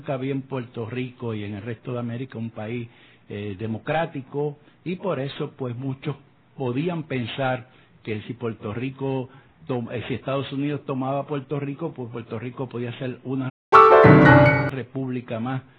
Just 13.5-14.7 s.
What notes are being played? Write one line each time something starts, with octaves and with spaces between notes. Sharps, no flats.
G4 A4 C#6 D6 E6
F#4 A4 C5 D5 E5
G1 D2 C3 D#3 F#3 B6
C2 G2 C#4 G#5 F#6 A#6
C#7